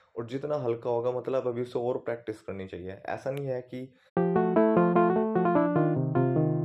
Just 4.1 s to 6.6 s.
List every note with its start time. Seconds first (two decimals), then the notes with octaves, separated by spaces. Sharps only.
4.17 F3 G4
4.36 A3 F#4
4.56 A3 E4
4.76 F3 F4
4.95 A3 F4
5.10 F#4
5.16 A3
5.35 F3 F#4
5.45 F4
5.55 D4 E4
5.76 D#3 F4
5.96 C3
6.15 C3 F4
6.36 D#3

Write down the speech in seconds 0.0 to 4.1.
और जितना हल्का होगा मतलब अभी उसे और प्रैक्टिस करनी चाहिए। ऐसा नहीं है कि